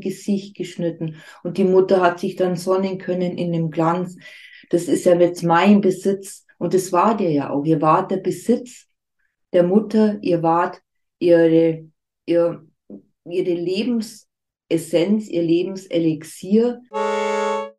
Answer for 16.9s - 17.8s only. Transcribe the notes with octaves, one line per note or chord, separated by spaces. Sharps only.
G#3 A4 C#5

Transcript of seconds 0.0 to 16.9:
Gesicht geschnitten. Und die Mutter hat sich dann sonnen können in dem Glanz. Das ist ja jetzt mein Besitz. Und das war der ja auch. Ihr wart der Besitz der Mutter, ihr wart ihre, ihr, ihre Lebensessenz, ihr Lebenselixier,